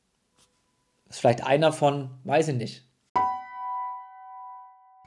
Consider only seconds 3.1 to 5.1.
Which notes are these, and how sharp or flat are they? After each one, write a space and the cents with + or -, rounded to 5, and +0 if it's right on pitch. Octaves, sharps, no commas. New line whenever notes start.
F#5 +40 B5 +0